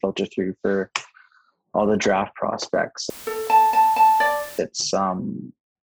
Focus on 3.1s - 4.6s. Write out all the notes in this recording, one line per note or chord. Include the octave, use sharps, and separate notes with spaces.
A4
A5
A5
A5
D5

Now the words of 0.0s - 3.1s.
filter through for all the draft prospects.